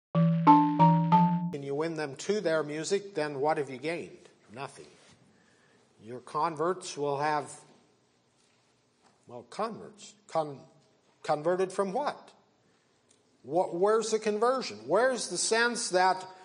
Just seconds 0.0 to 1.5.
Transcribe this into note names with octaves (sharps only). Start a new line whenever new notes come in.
E3
D4 A5
E3 A#5
F3 A5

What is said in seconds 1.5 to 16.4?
and you win them to their music, then what have you gained? Nothing. Your converts will have, well, converts. Con- converted from what? Where's the conversion? Where's the sense that